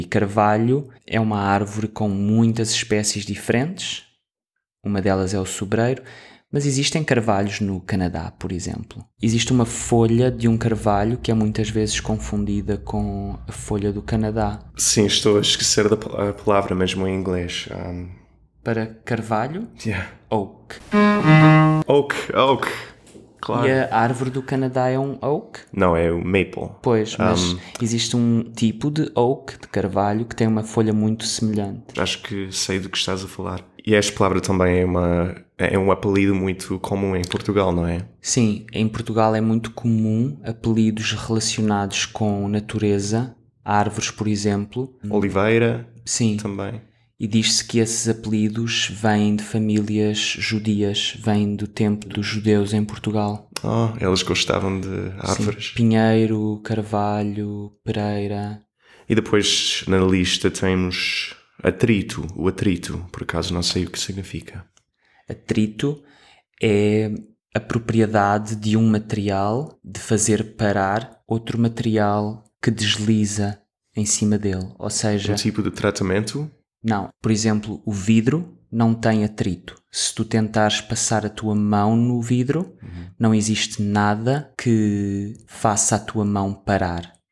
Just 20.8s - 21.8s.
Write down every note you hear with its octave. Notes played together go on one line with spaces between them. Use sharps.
G#3
D#3